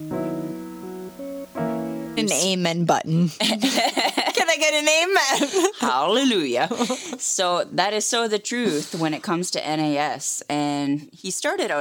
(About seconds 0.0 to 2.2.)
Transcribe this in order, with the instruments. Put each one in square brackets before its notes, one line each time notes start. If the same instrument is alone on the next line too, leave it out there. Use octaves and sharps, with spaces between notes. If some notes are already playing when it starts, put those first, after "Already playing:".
Already playing: [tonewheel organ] D#3 D#4
[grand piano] F#3 B3 E4
[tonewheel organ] F#3 F#4
C#4 C#5
[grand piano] E3 A#3 E4 [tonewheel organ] C#4 C#5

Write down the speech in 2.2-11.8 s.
I had an amen button. Can I get an amen? Hallelujah! so that is so the truth when it comes to NAS, and he started out